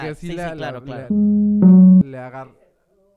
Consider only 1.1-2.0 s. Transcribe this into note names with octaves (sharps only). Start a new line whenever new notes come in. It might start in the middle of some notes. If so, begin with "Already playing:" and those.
Already playing: G#3
F#3